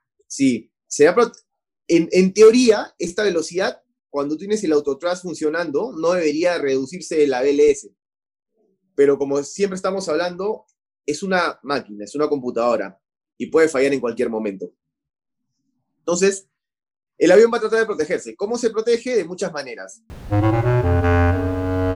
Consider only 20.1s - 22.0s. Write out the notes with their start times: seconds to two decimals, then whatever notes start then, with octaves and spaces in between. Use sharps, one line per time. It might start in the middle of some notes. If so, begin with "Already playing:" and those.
20.31 G#2
20.41 A2
20.52 A#2
20.63 B2
20.83 F2
21.02 F2
21.32 F#2